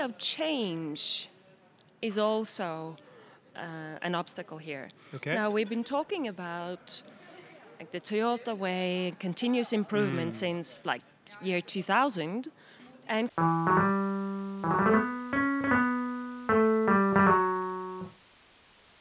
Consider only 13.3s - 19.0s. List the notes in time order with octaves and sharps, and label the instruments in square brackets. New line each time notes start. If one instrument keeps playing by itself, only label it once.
[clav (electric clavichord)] E3
F#3
G3
E3
F#3
G3
A3
B3
C#4
C#4
B3
A3
G3
G3
F#3